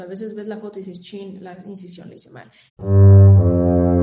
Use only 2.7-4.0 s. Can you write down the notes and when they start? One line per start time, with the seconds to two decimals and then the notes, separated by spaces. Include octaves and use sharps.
2.82 G2
3.43 F2